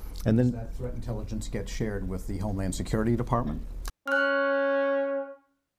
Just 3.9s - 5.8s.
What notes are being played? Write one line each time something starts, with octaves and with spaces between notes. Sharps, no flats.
C#4 F6 F#6